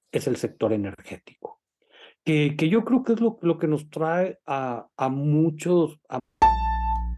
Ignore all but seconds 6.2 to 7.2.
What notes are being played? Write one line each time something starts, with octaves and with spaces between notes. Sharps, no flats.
A#1 A5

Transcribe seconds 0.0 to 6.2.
es el sector energético. que, que yo creo que es lo, lo que nos trae a, a, muchos, a